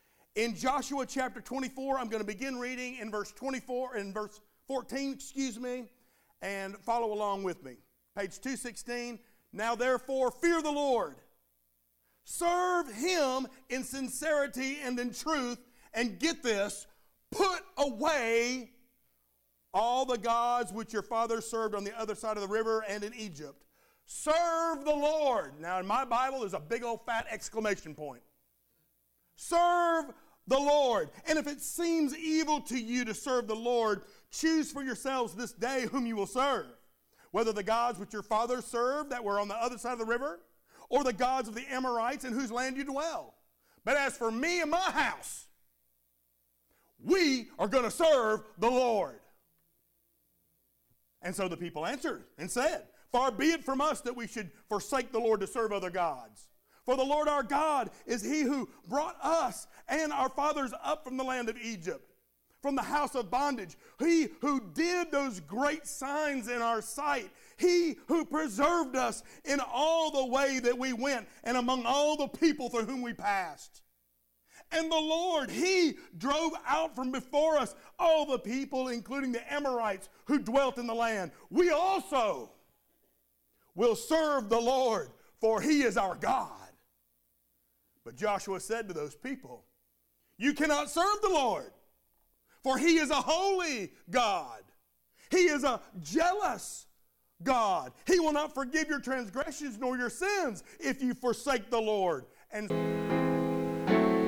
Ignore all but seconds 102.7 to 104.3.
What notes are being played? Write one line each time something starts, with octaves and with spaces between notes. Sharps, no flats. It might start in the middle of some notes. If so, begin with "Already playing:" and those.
Already playing: E3 G#3 C4
E3 G#3 C4
F#3 A3 C4 E4 A4